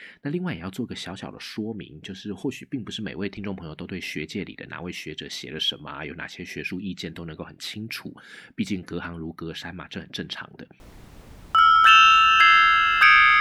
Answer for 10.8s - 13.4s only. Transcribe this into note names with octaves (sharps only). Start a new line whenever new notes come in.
E6 F6
E6 G6 A6 E7 F7 G7
E6 G#6 C7 E7
D#6 G6 G#6 C#7 D7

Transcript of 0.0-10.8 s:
那另外也要做个小小的说明，就是或许并不是每位听众朋友都对学界里的哪位学者写了什么啊，有哪些学术意见都能够很清楚，毕竟隔行如隔山嘛，这很正常的。